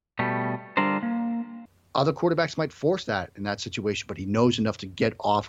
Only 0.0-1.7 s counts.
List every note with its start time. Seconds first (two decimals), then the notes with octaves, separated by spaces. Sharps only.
0.19 B2 G3 A3
0.77 D3 G3 D4 F4 A#4 C5
1.03 A#3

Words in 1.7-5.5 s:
Other quarterbacks might force that in that situation, but he knows enough to get off